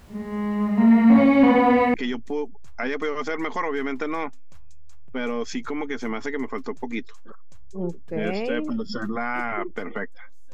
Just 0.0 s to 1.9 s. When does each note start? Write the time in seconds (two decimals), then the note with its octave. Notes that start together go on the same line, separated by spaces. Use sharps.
0.13 G#3
0.77 A#3
1.10 C#4
1.42 B3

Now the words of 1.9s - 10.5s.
que yo pu- haya podido hacer mejor, obviamente no. Pero sí como que se me hace que me faltó poquito. Ok. Este, para hacerla perfecta.